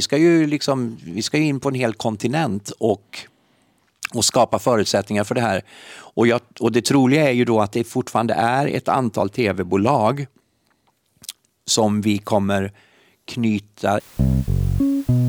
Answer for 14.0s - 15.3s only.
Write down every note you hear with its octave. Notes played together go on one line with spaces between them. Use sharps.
C2
F#1
C#4
B2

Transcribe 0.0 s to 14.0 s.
ska ju liksom, vi ska ju in på en hel kontinent och, och skapa förutsättningar för det här. Och, jag, och det troliga är ju då att det fortfarande är ett antal tv-bolag som vi kommer knyta